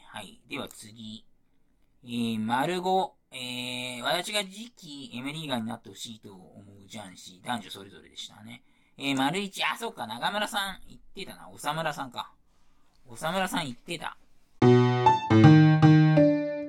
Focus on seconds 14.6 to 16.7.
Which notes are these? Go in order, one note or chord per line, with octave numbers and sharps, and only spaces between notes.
B2
A5
A2
D#3
D#3
D4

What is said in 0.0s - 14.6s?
はい。では次。えー、丸5。えー、私が次期エメリーガーになってほしいと思うジャンシー、男女それぞれでしたね。えー、丸一、あ、そっか、長村さん言ってたな。おさむらさんか。おさむらさん言ってた。